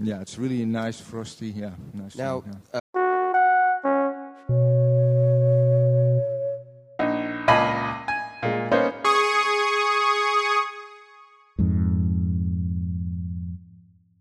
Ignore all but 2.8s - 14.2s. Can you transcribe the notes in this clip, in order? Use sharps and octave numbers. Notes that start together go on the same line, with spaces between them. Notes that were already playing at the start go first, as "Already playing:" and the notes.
F#4
F#5
C#4
B2 C#5
A#1 D#4
C#2 A#2 D#5 G#5 A5 B5
G#5
A#2 G#3
A#3 B3 C#4 D#4 C5 C#5
G#4 C#6 D#6
F2 G#2